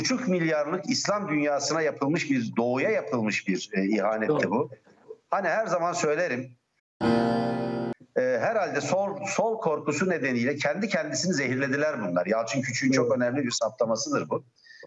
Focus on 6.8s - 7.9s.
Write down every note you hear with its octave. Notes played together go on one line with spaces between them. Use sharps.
C2 A#2 F3